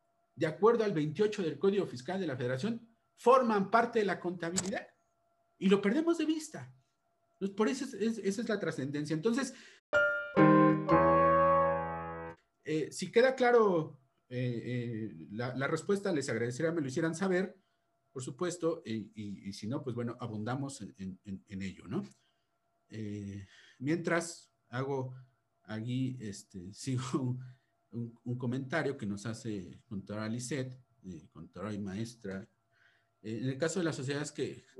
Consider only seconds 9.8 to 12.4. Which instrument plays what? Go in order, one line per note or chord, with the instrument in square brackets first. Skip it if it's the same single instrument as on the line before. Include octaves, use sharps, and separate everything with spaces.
[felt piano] D5 F6
[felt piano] D#3 G3 [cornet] C5
[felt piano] E2 E3 C6 [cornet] C#5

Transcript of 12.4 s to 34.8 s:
eh, si queda claro eh, eh, la, respuesta, les agradecería me lo hicieran saber, por supuesto, y, si no, pues bueno, abundamos en, en ello, ¿no? mientras hago aquí este, sigo un, comentario que nos hace contadora Lisette, eh, y maestra. Eh, en el caso de las sociedades que,